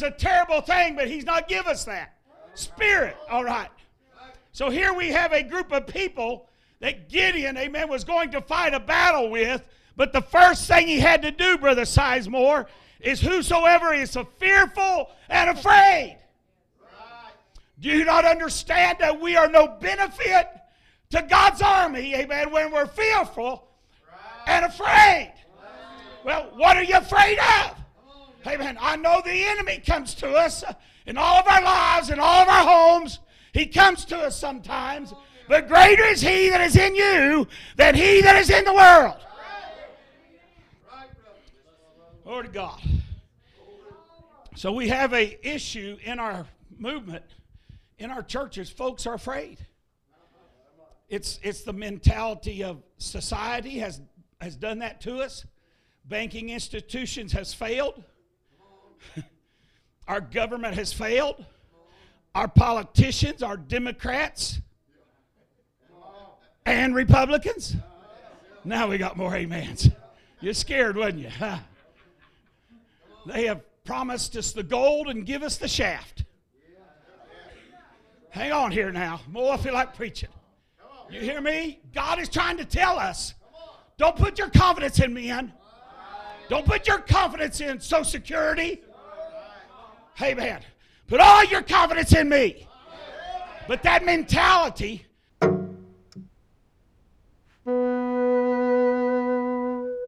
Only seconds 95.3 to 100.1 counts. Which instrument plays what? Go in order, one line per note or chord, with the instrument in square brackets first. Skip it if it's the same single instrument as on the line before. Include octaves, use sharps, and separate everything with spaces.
[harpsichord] A1 G2 D#3 F#3 A3 F5
[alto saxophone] B3 [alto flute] B4